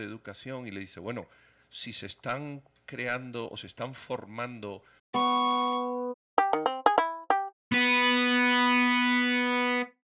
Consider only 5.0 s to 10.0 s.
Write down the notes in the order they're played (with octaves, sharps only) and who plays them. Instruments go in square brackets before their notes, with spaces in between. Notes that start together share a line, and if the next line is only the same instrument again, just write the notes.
[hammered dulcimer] B3 [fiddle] C#6
[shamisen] G4
D#3
C4
G#4
E4
G4
[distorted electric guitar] B3 B4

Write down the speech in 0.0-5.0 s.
de Educación y le dice, bueno, si se están creando o se están formando